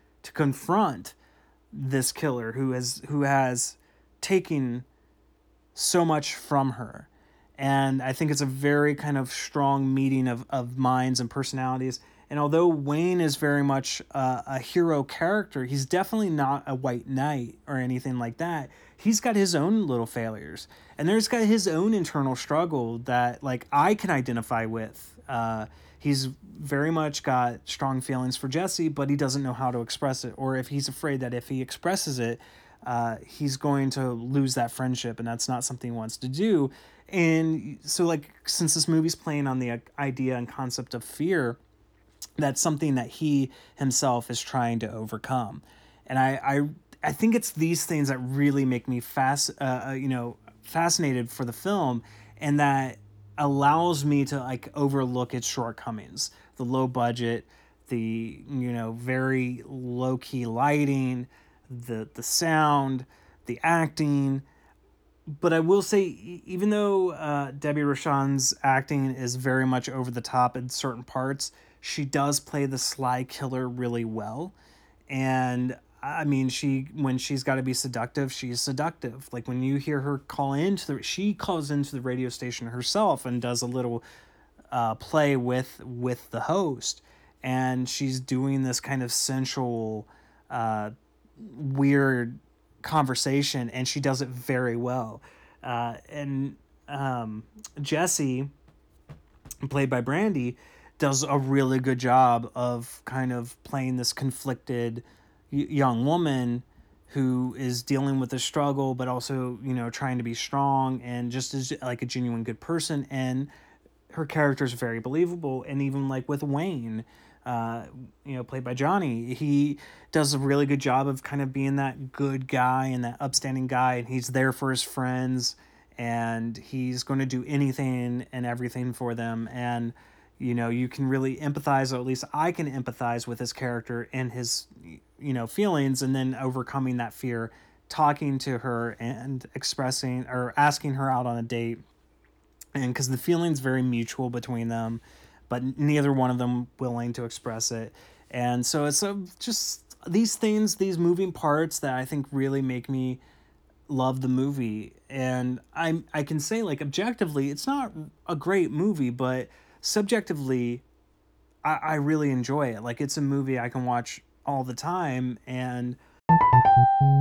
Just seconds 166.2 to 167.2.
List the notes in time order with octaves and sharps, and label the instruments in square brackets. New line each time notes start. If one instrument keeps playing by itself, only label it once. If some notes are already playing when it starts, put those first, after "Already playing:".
[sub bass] E3 [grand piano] A5
[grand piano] B5
[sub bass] B2 [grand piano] A5
[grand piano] G5
[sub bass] B2
C#3